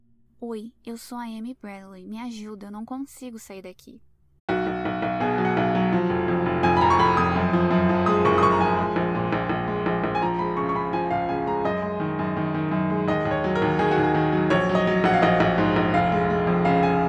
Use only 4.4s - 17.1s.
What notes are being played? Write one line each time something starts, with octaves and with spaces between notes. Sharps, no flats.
B1 F#4
B1
B1
B1
B2 G#4
F#3
F#5
B1
F#3
F3
F1
F2
F1
F2 G#5
B5
F1 A#5
C#6
F1 B5
F2 D#6
F#2
F3
F#2
F3
G#3 D#6
F#1 C#6
D#6
F#1 C#6
A#5
F3 G#5
G#3
A#1
A#2
A#1
A#1
G#3
A#1
A#1
G#5
F3 A#5
G#3 B5
C#3 C#6
C#6
C#3 B5
F3 G#5
C#2 F5
C#3 G#5
G#3 A#5
F#2 D#5
G#3
D#3
F#2
D#3
D#3
F#2
G#3
D#2 D#5
D#2
C#5
F#3
A#4
D#2
D#3 G#4
F#4
D#2
G#4
D#3
F#3
A#1 C#5
F#3
D#5
F#3
A#1 F#5
F5
A#1 D#5
A#1
G#2
A#1
F1 F5
G#3
G#3
F2
C#3 F5
G#5